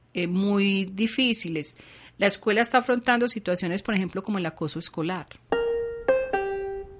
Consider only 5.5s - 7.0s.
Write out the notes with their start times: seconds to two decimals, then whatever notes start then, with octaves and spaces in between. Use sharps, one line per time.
5.52 A#4
6.08 C5
6.33 G4